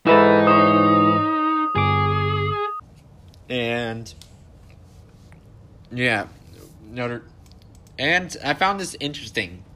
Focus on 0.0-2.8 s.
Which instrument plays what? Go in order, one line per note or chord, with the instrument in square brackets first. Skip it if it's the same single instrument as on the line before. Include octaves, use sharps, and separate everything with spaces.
[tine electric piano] G#2 E3 [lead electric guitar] D#4 [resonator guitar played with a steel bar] A4 B4 E5
[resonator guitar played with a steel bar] C5 C#5 [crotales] D#6
[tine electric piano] G1 D6 [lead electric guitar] G#4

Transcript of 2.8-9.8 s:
And yeah, Notre and I found this interesting.